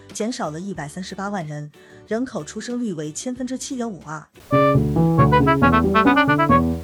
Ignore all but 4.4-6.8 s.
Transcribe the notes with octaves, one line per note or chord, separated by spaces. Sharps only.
C#3 D5
D2
E3
D2 C#5
B4
C#3
E4
E2 C#4
A3
G3
A3
B3 C#4
D4
D3 D4
E4
E2 C#5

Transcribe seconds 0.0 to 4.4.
减少了一百三十八万人，人口出生率为千分之七点五二。